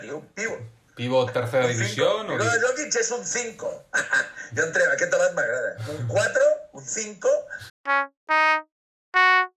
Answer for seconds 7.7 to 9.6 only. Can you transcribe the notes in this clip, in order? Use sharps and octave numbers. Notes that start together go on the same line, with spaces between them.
C#4
D#4
F#4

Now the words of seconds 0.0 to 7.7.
tio, pivot. Pivot tercera Un divisió, no dic... Jokic és un 5. jo entrem, aquest debat m'agrada. Un 4, un 5,